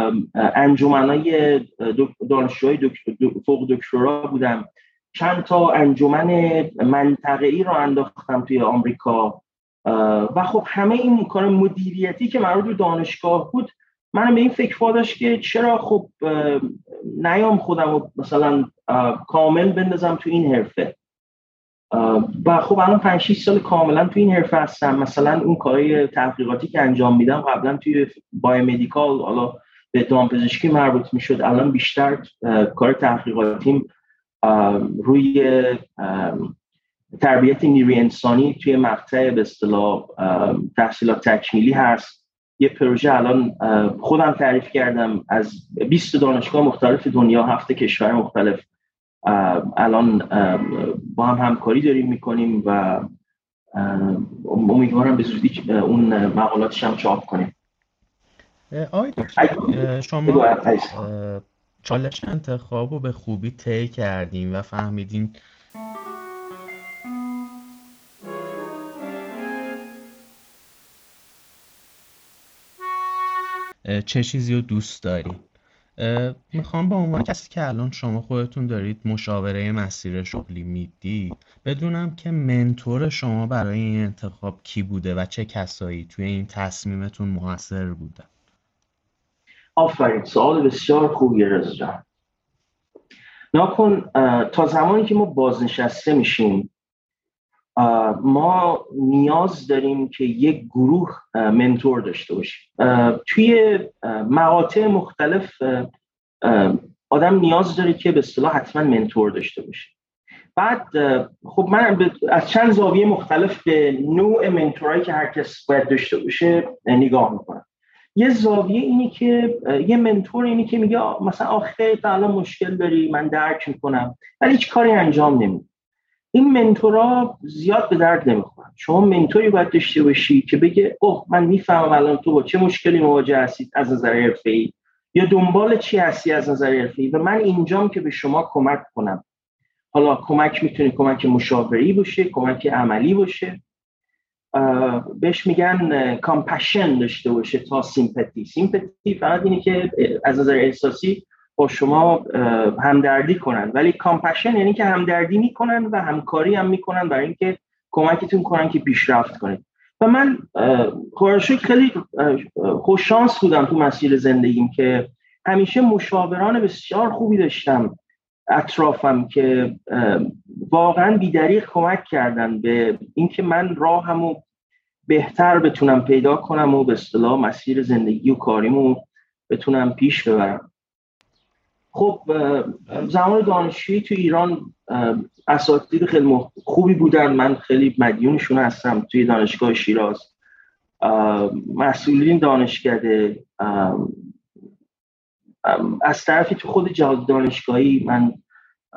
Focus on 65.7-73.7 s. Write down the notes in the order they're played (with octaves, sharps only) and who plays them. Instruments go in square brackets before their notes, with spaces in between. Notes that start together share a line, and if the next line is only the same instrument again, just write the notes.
[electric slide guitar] A3
G4
F#4
F#3
F5
B3
[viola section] E3 G3 F4 G#4 C#5
D#4
G3 C#4 D4 E5 F5 A5
A#3 C4 G#4 F5 G#5
[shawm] F#4